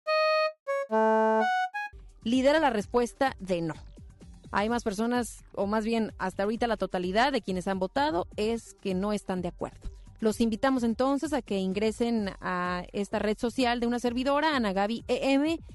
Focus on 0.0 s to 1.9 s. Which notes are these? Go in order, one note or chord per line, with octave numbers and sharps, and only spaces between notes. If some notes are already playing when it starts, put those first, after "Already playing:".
D#5
C#5
A3
F#5
G#5